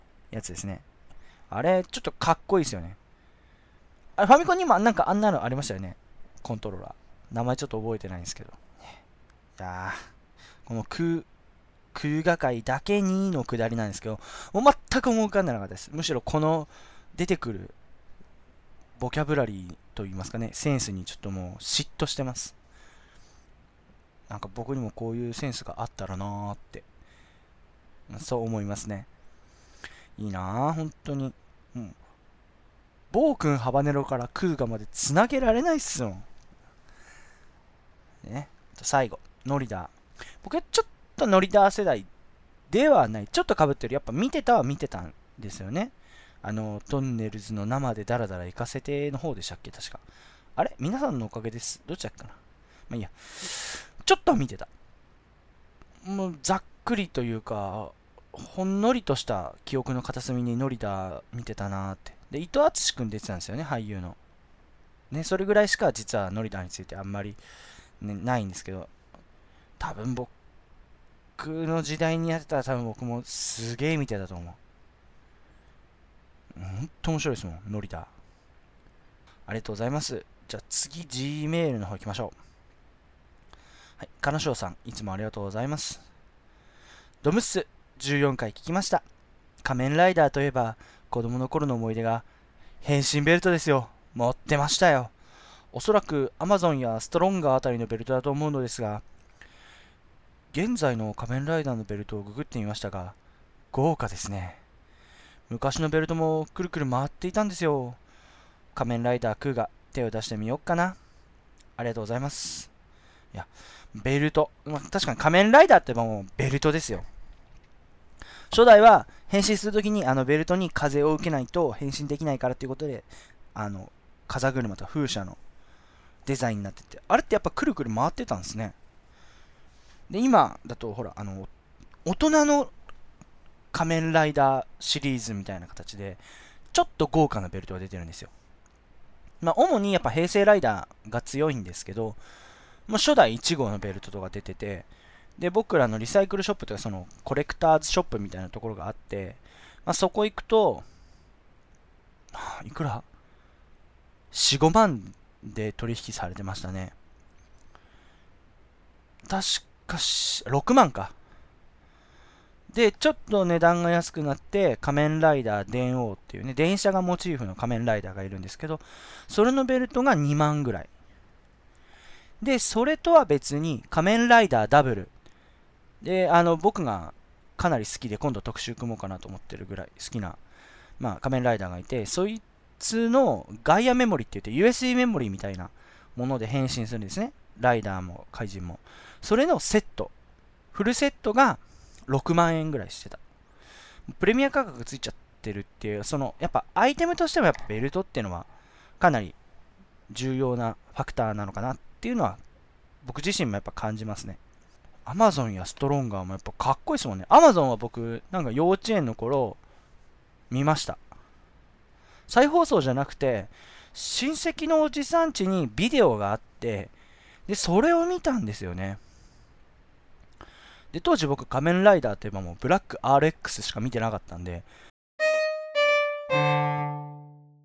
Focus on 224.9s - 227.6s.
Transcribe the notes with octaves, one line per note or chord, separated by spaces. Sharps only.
D#5
D5
D3 C5